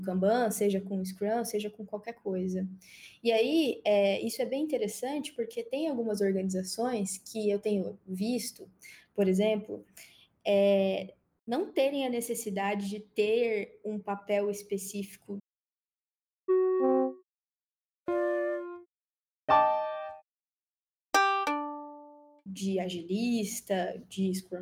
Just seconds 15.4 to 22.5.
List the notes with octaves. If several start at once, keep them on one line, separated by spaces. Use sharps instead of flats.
F#4
C4
F4 D5
D#5 G5 A5 D6
G4
D4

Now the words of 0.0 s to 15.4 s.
Kanban, seja com Scrum, seja com qualquer coisa. E aí, é, isso é bem interessante porque tem algumas organizações que eu tenho visto, por exemplo, é, não terem a necessidade de ter um papel específico